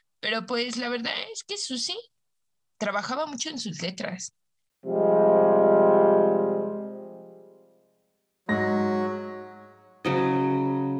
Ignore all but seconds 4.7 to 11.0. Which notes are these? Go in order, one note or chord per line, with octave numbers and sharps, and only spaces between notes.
C3 F3 G3 G#3
G#2 F#3 A#6
C#3 F#3 D#5